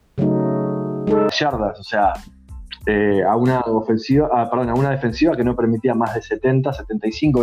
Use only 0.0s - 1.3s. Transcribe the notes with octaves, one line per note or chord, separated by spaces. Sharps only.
C#3 F#3 A3 D#4
G#3 D#4 A4